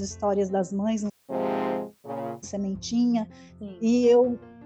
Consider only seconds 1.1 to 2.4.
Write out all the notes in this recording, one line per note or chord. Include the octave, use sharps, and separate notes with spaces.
D#2 G#2 C3 F3 G#3 C4
A#2 C#3